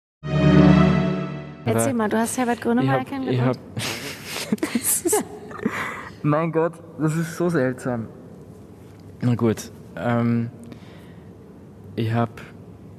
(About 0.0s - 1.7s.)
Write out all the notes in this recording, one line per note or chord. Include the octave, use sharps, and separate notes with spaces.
D#2 D3 F#3 D#5
E5